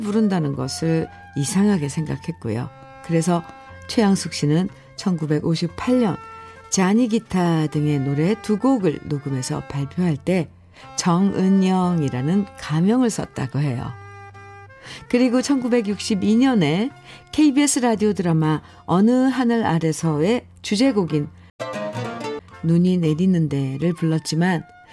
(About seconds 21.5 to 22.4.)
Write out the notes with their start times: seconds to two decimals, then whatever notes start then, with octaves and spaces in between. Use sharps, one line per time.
21.60 D4 C5 E5
21.73 D3 G#3 D#4
21.93 A#2 F#3 B3
22.04 F2 A#3 F4
22.21 D4 A4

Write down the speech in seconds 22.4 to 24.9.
눈이 내리는데를 불렀지만